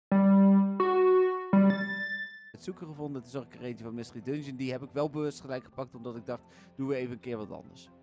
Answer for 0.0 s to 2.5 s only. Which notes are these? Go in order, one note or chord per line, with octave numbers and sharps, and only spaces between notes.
G3
F#4
G3
A6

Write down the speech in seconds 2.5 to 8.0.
het zoeken gevonden. Toen zag ik er eentje van Mystery Dungeon. Die heb ik wel bewust gelijk gepakt, omdat ik dacht, doen we even een keer wat anders.